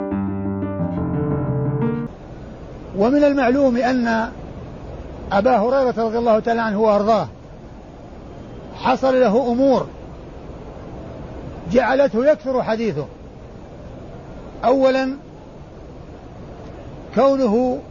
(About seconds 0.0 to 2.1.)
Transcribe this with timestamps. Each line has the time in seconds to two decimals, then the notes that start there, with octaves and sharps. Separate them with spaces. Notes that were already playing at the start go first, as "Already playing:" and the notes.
Already playing: G3 D4
0.11 G2
0.28 G2
0.45 G2
0.62 D4
0.79 F2
0.97 F1
1.13 D3
1.31 F1
1.48 F1
1.65 D3
1.82 A#3